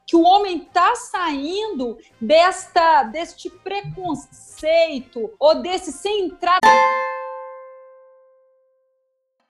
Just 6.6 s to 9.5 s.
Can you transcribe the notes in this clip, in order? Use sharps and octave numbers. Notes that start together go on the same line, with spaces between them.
C5 A5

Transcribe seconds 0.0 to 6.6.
que o homem está saindo desta deste preconceito ou desse sem entrar